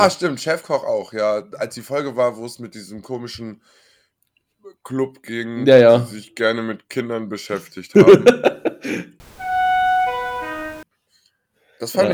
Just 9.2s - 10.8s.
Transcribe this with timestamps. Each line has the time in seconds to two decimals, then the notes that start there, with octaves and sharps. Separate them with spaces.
9.39 F#5
10.06 B4
10.41 D#4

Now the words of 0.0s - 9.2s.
Ah, stimmt, Chefkoch auch, ja. Als die Folge war, wo es mit diesem komischen Club ging, Ja, ja. die sich gerne mit Kindern beschäftigt haben.